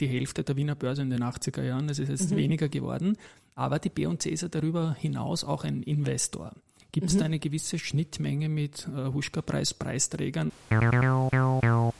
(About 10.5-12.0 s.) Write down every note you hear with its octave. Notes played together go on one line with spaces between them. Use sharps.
A2
A#2
B2
C3
C3
A#2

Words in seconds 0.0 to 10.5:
die Hälfte der Wiener Börse in den 80er Jahren, das ist jetzt mhm. weniger geworden. Aber die B&C ist ja darüber hinaus auch ein Investor. Gibt es mhm. da eine gewisse Schnittmenge mit äh, Huschka-Preis-Preisträgern